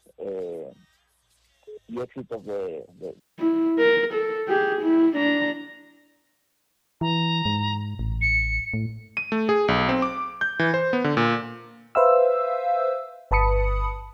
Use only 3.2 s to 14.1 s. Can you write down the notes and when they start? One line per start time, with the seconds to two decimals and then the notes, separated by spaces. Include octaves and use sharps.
3.39 E4
3.78 A#4
4.13 A4
4.49 G4 G#4
4.82 E4
5.16 D4 A#5
7.01 E3 A#5
7.46 G#2
7.99 A1
8.21 C#7
8.74 A2
9.17 D#7
9.32 A3
9.49 G#4
9.68 B1
9.89 C4
10.02 D6
10.41 G6
10.59 E3
10.74 C5
10.93 B3
11.04 D3
11.17 A#2
11.95 B4 C5 E5 F5 E6
13.31 G1 B4 A5 B5 D#6 C#7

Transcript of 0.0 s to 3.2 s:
eh, y éxitos de,